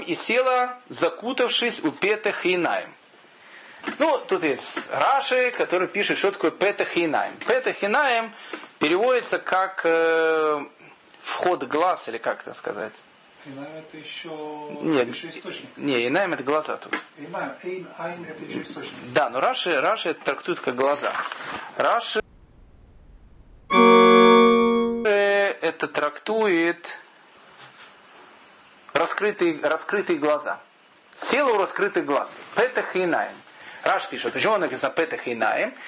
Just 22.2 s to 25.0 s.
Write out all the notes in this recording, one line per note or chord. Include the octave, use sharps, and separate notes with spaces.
F#3 A#3 C#6 D6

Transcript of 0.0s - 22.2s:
и села, закутавшись у Петах и Инаем. Ну, тут есть Раши, который пишет, что такое Петахинаем. Петахинаем переводится как э, вход глаз, или как это сказать. Инаем это еще, Нет, еще источник. Не, Инаем это глаза тут. Инаем, эйн, айн это еще источник. Да, но Раши, Раши это трактует как глаза. Раши